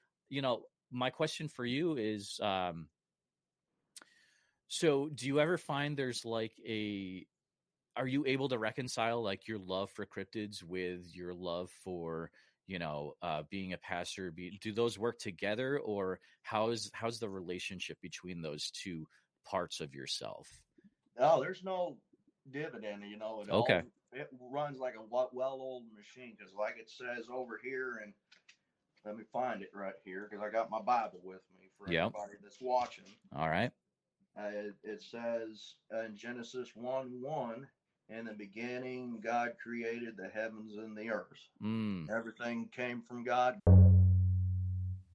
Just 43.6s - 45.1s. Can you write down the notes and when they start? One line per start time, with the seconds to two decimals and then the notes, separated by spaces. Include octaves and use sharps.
43.67 F#2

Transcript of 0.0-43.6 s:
you know, my question for you is, um, so do you ever find there's like a are you able to reconcile like your love for cryptids with your love for you know uh being a pastor be, do those work together or how's how's the relationship between those two parts of yourself Oh, there's no dividend, you know. It Okay. all, it runs like a well-oiled machine because, like it says over here, and let me find it right here because I got my Bible with me for Yep. everybody that's watching. all right Uh, it, it says in Genesis 1 1, in the beginning, God created the heavens and the earth. mm, Everything came from God.